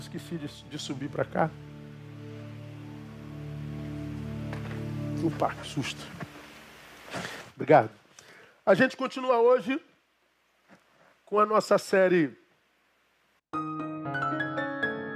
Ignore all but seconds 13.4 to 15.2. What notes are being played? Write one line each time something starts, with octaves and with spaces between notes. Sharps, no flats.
D#3 D#6
D#4 D#6
C#3
F#6
E6
D#4
G#6
C#4 A6
A3 G#6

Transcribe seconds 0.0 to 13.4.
Eu esqueci de, de subir para cá. no parque. Susto. Obrigado. A gente continua hoje com a nossa série